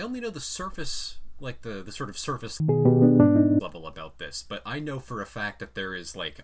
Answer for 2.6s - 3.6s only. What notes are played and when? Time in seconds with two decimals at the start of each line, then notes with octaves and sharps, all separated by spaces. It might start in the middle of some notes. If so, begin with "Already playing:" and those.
Already playing: D#3
2.68 B2 G#4
2.85 B2 G4
3.02 B3 D4
3.19 G#2 D4
3.36 D#4